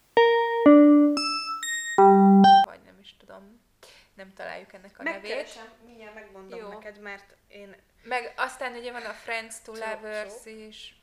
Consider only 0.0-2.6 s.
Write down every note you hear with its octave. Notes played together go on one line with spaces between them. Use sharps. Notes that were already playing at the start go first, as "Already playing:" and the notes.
A#4
D4
E6
A#6
G3
G5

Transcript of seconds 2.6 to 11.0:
vagy nem is tudom. Nem találjuk ennek a nevét. Megkeresem, mindjárt megmondom Jó. neked, mert én... Meg aztán ugye van a Friends to Lovers is.